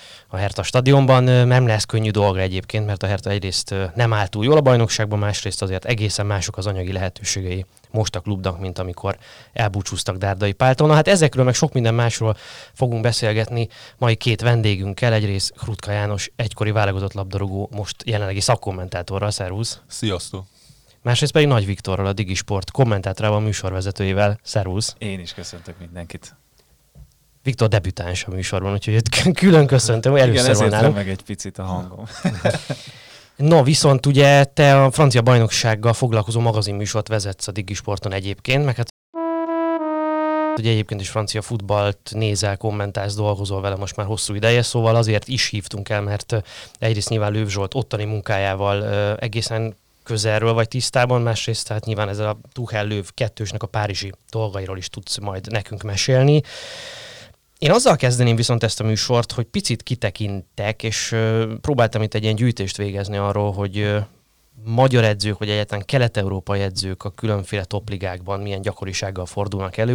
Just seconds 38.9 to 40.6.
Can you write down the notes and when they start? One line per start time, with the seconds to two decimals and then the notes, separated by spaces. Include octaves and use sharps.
39.15 E4
39.46 E4
39.79 D#4